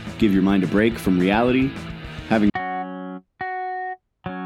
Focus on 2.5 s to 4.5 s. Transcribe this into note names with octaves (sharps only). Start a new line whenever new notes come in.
F#3 C#4 F#4
F#4
F#3 C#4